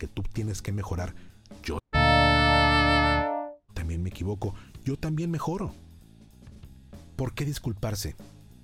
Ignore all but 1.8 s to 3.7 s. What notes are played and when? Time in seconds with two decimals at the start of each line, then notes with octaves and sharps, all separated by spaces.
1.94 D2 A#2 D4 A4 D#5 F5 A#5